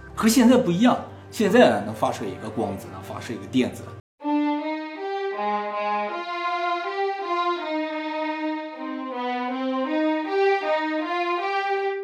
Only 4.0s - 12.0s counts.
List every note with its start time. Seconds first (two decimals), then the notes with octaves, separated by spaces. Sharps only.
4.22 D4
4.60 D#4
4.98 G4
5.36 G#3
5.74 G#3
6.12 F4
6.87 G4
7.24 F4
7.62 D#4
8.76 C4
9.13 B3
9.51 C4
9.88 D#4
10.27 G4
10.65 D#4
11.02 F4
11.40 G4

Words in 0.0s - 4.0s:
和现在不一样。现在能发射一个光子，能发射一个电子，